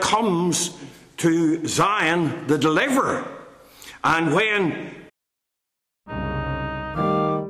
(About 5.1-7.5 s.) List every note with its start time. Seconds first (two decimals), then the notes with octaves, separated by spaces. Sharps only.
6.08 F#1 C2 C#3 D#4
6.95 D#3 G3 A3 F5 D6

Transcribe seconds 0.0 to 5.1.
comes to Zion the deliverer. And when